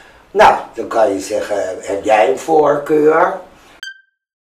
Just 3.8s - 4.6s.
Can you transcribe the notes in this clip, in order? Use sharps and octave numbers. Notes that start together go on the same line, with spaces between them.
G6